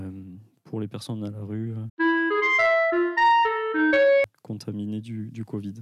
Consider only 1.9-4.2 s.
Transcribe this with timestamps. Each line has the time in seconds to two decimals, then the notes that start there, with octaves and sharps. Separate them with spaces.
2.00 E4
2.30 G#4
2.42 C6
2.59 E5
2.92 F4
3.17 A#5
3.45 A4
3.74 D#4
3.93 C#5